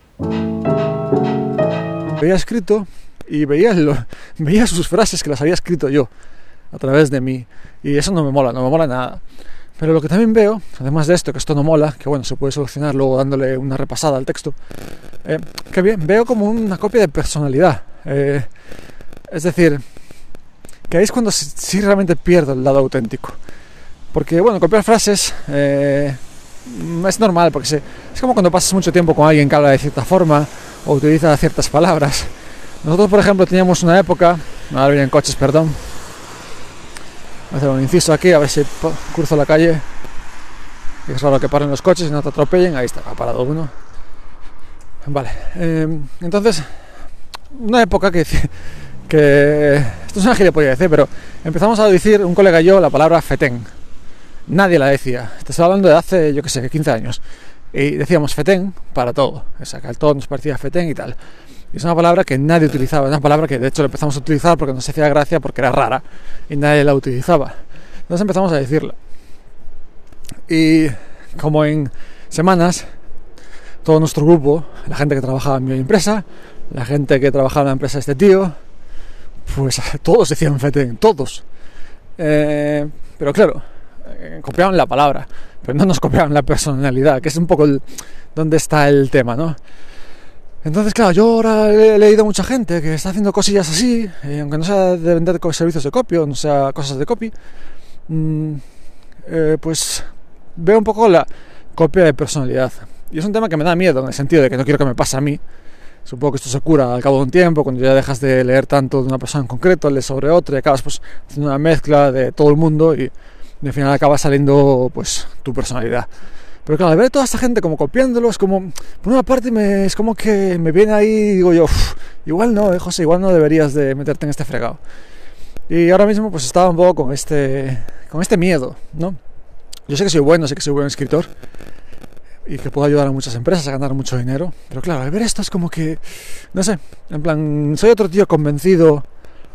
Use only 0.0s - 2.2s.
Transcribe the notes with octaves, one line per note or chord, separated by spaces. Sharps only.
F#2 E3 A3
C3 D#3 G#3 E5
C#3 F#3 A3
A2 E3 A3 D#5
D#3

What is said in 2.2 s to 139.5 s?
había escrito y veía, lo, veía sus frases que las había escrito yo a través de mí. Y eso no me mola, no me mola nada. Pero lo que también veo, además de esto, que esto no mola, que bueno, se puede solucionar luego dándole una repasada al texto, eh, que bien, veo como una copia de personalidad. Eh, es decir, que ahí es cuando sí realmente pierdo el lado auténtico. Porque, bueno, copiar frases eh, es normal, porque es como cuando pasas mucho tiempo con alguien que habla de cierta forma o utiliza ciertas palabras. Nosotros, por ejemplo, teníamos una época, ahora vienen coches, perdón, Voy a hacer un inciso aquí, a ver si cruzo la calle. Es raro que paren los coches y no te atropellen. Ahí está, ha parado uno. Vale, em, entonces, una época que, que. Esto es una gilipollas, decir, pero empezamos a decir, un colega y yo, la palabra fetén. Nadie la decía. Te hablando de hace, yo que sé, 15 años. Y decíamos fetén para todo. O sea, que al todo nos parecía fetén y tal. Y es una palabra que nadie utilizaba, es una palabra que de hecho la empezamos a utilizar porque nos hacía gracia, porque era rara y nadie la utilizaba. Entonces empezamos a decirla. Y como en semanas, todo nuestro grupo, la gente que trabajaba en mi empresa, la gente que trabajaba en la empresa de este tío, pues todos decían feten, todos. Eh, pero claro, copiaban la palabra, pero no nos copiaban la personalidad, que es un poco el, donde está el tema, ¿no? Entonces, claro, yo ahora he leído a mucha gente que está haciendo cosillas así, eh, aunque no sea de vender servicios de copio, no sea cosas de copy, mm, eh, pues veo un poco la copia de personalidad. Y es un tema que me da miedo, en el sentido de que no quiero que me pase a mí. Supongo que esto se cura al cabo de un tiempo, cuando ya dejas de leer tanto de una persona en concreto, lees sobre otra y acabas pues haciendo una mezcla de todo el mundo y, al final acaba saliendo pues tu personalidad. Pero claro, al ver toda esta gente como copiándolo, es como, por una parte me, es como que me viene ahí y digo yo, igual no, eh, José, igual no deberías de meterte en este fregado. Y ahora mismo pues estaba un poco con este, con este miedo, ¿no? Yo sé que soy bueno, sé que soy buen escritor y que puedo ayudar a muchas empresas a ganar mucho dinero, pero claro, al ver esto es como que, no sé, en plan, soy otro tío convencido